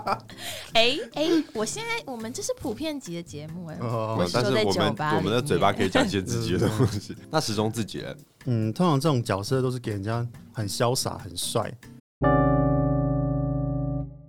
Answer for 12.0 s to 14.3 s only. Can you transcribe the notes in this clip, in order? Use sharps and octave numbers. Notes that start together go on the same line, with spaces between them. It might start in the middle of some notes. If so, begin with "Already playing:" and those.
A1 C3 D#3 C#4 D5 F#5